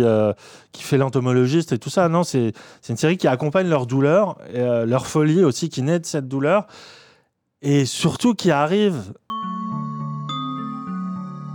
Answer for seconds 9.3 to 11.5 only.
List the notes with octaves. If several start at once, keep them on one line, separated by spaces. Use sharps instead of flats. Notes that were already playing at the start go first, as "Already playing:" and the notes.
Already playing: A3 C#6
F#3
D3
D3
C4 D#6
A3
F#3
D3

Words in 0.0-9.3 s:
euh, qui fait l'entomologiste et tout ça. Non, c'est c'est une série qui accompagne leur douleur, et, euh, leur folie aussi, qui naît de cette douleur, et surtout qui arrive